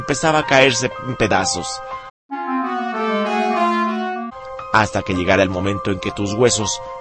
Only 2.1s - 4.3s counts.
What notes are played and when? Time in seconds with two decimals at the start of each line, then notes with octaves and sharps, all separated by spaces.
2.31 C#4 F4
2.47 C4
2.63 B3 F#4
2.78 A#3
2.93 A3 G4 A4
3.09 G#3
3.23 A3 F#4 G#4
3.38 A3
3.50 A#3
3.54 A3 F4
3.86 F#4
4.15 A#3